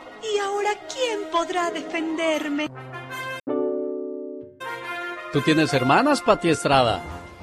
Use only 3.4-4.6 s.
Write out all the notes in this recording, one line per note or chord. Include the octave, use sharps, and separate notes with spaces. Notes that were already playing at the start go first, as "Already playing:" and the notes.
C4 D4 F#4 A4 D5